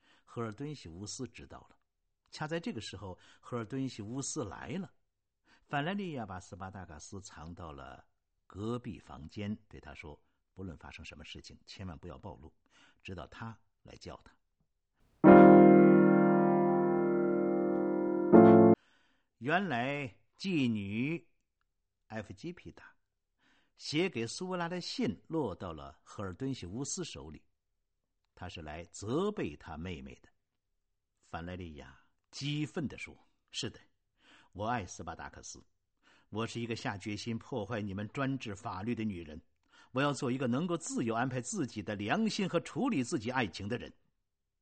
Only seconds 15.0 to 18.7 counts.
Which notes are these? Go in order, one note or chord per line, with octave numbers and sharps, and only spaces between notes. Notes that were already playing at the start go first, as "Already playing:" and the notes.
D#3 G3 C4 F4
A2 F3 A3 C#4 F4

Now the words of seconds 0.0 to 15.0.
赫尔敦西乌斯知道了。恰在这个时候，赫尔敦西乌斯来了。范莱利亚把斯巴达卡斯藏到了隔壁房间，对他说：“不论发生什么事情，千万不要暴露，直到他来叫他。”